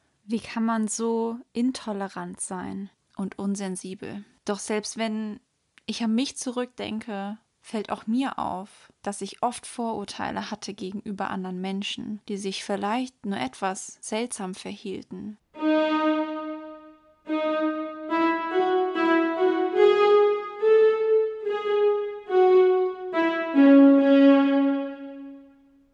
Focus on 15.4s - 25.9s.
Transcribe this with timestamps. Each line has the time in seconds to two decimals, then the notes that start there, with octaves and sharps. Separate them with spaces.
15.60 D#4
17.27 D#4
18.11 E4
18.52 F#4
18.95 E4
19.37 F#4
19.78 G#4
20.63 A4
21.46 G#4
22.31 F#4
23.13 E4
23.55 C#4
23.98 C#4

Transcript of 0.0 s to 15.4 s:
Wie kann man so intolerant sein und unsensibel? Doch selbst wenn ich an mich zurückdenke, fällt auch mir auf, dass ich oft Vorurteile hatte gegenüber anderen Menschen, die sich vielleicht nur etwas seltsam verhielten.